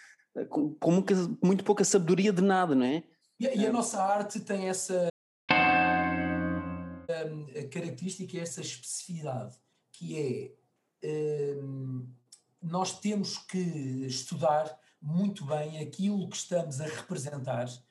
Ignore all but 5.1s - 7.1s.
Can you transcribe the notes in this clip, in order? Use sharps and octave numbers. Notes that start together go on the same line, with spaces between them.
F2 C#4 D#4 C5 F#5 A5